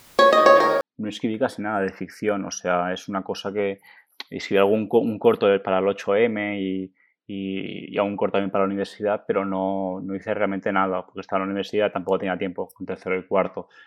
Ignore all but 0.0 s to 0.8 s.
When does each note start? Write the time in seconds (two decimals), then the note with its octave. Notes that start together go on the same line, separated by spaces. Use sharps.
0.19 C#4 C#5
0.33 D#5
0.38 D#3
0.46 C#5
0.56 D#3 A#4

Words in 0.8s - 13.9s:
no escribí casi nada de ficción. O sea, es una cosa que escribí algún un corto para el 8M y, y, y un corto también para la universidad, pero no, no hice realmente nada, porque estaba en la universidad, tampoco tenía tiempo con tercero y cuarto.